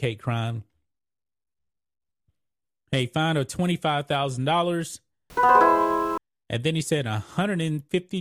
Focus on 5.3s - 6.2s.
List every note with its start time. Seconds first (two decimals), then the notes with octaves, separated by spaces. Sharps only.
5.37 B4
5.43 B3
5.49 C5
5.55 G#3
5.61 E4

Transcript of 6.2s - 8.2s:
And then he said 150